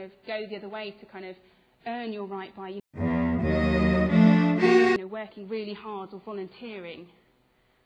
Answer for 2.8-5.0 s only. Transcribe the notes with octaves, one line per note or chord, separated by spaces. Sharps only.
E2 F3
D#2 F#3 D#5
F3 A3 D4
A#3 F#4 G4